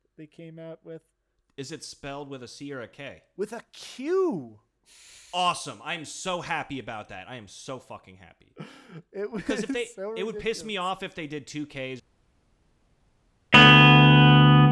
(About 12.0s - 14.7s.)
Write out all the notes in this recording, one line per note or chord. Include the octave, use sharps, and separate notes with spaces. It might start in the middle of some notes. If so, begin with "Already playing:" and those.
D2 B3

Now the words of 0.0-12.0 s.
they came out with Is it spelled with a C or a K? with a Q. Awesome. I'm so happy about that. I am so fucking happy. It Because if they, so it would piss me off if they did two Ks